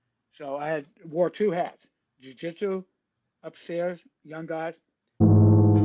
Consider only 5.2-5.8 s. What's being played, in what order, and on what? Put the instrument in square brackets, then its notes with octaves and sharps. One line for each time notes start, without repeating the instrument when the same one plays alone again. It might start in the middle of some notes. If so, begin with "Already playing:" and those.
Already playing: [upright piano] G#2 E3 A3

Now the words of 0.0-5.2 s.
So I had wore two hats: jiu-jitsu upstairs, young guys,